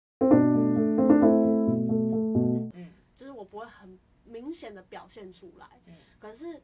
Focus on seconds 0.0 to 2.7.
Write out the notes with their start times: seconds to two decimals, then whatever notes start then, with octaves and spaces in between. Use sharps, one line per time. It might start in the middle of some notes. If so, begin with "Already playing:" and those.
0.21 C4
0.31 B2 D4
0.54 A3
0.76 A3
0.98 A3 C4
1.09 D4
1.21 A3 C4 E4
1.44 A3
1.67 B2
1.89 A3
2.12 A3
2.35 B2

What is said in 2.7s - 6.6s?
嗯就是我不会很明显的表现出来。嗯可是